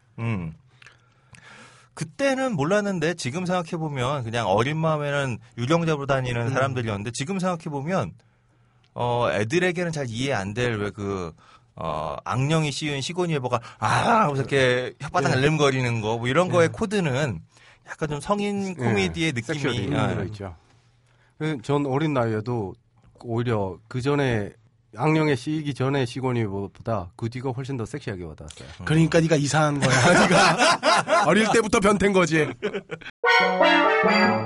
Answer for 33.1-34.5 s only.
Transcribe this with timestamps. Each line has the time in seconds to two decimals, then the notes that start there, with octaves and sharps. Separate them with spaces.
33.24 A#4 B4 F#5 A#5 C6 C#6
33.40 F#3
33.60 D4 E4 D5 E5 F5 A#5
33.84 G4 A4 D#5
34.03 F#3 G#3 G#4 E5 D7
34.24 A2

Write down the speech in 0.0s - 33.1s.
음. 그때는 몰랐는데 지금 생각해 보면 그냥 어린 마음에는 유령 잡으러 다니는 사람들이었는데 지금 생각해 보면 어 애들에게는 잘 이해 안 될 왜그 어, 악령이 씌운 시고니 에버가, 아! 하면서 이렇게 혓바닥 날름거리는 거, 뭐 이런 거의 코드는 약간 좀 성인 코미디의 섹슈얼이 느낌이. 아, 들어있죠. 그전 어린 나이에도 오히려 그 전에 악령에 씌이기 전에 시곤이보다 그 뒤가 훨씬 더 섹시하게 와닿았어요. 그러니까 네가 이상한 거야. 네가 어릴 때부터 변태인 거지.